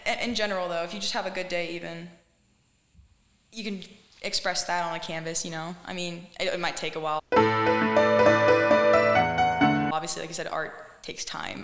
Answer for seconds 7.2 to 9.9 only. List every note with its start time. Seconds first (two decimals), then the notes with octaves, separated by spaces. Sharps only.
7.32 B4
7.36 A2 A4
7.66 B4
7.82 A3
7.96 D5
8.19 B4
8.26 A2 D5
8.48 B4
8.71 A3 D5
8.93 E5
9.15 E2 F#5
9.38 F#5
9.61 D3 A3 F#5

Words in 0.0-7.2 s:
in general though, if you just have a good day, even you can express that on a canvas. You know, I mean, it, it might take a while.